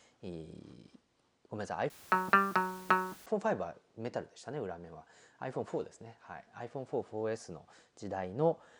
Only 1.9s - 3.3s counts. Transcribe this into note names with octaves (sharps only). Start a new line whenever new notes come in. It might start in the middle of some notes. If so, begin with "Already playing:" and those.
F#3
G3
F#3
F#3